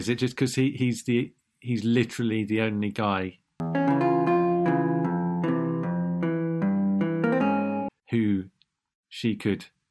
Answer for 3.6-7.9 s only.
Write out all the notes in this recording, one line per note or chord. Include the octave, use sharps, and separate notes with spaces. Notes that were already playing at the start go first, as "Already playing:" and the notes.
Already playing: E2
C#4
C#3 E3
F4
F2 F4
C#3 E3
F2
C3 E3
F2
E3
G2
E3
A#3
C4
G#2 C#4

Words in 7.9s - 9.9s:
who she could?